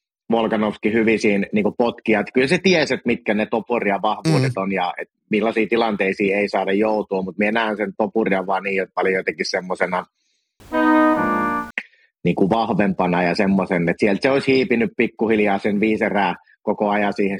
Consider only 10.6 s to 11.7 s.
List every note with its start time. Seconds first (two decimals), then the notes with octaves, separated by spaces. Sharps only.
10.73 B3 D#4
11.15 G#2 F3 G#3 A#3 D4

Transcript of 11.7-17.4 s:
niin vahvempana ja semmoisen, että sieltä se olisi hiipinyt pikkuhiljaa sen viiserää koko ajan siihen